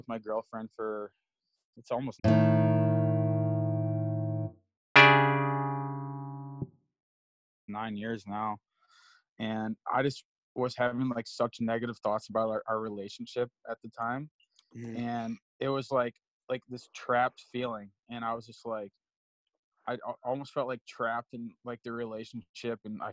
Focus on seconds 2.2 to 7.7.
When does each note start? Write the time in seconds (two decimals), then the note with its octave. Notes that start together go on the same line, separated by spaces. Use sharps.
2.24 A2 D#3
4.96 C#3 D4 G4 G#4 D5 E5